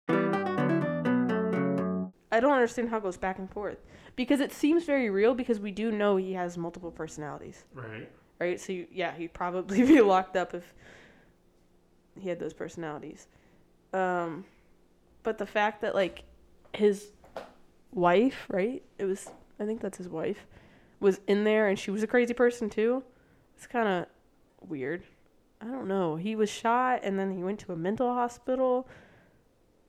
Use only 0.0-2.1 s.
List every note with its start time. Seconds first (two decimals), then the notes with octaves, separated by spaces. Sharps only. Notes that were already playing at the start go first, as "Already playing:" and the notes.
0.09 E3 G3 B3
0.33 G2 G4
0.46 F#4
0.58 D3 F#3 B3
0.69 E4
0.81 E2 D4
1.05 B2 F#3 B3
1.29 F#2 A3
1.53 C#3 F#3
1.78 F#2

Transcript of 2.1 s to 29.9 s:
I don't understand how it goes back and forth because it seems very real because we do know he has multiple personalities, right? right? So you, yeah, he'd probably be locked up if he had those personalities. Um, but the fact that like his wife, right? It was I think that's his wife, was in there and she was a crazy person too. It's kind of weird. I don't know. He was shot and then he went to a mental hospital.